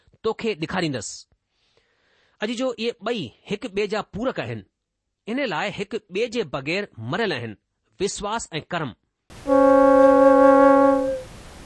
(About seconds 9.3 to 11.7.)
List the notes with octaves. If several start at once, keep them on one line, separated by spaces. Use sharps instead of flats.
C#4 C5